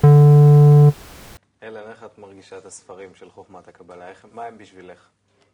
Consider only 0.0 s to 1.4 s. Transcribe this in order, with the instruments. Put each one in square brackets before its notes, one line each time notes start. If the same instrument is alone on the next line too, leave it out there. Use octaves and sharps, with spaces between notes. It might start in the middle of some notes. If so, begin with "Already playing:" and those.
[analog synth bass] D3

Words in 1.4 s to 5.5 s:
אלן, איך את מרגישה את הספרים של חוכמת הקבלה? איך, מה הם בשבילך?